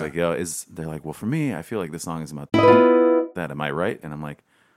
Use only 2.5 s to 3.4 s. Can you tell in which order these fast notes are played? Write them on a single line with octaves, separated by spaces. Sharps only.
E4 D#5 B4 F4 B3